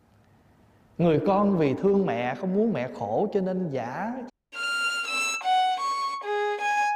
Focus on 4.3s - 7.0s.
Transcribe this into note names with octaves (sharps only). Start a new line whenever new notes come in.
F6
E6
F#5
C#6
G#4
G#5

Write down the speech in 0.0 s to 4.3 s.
Người con vì thương mẹ, không muốn mẹ khổ, cho nên giả,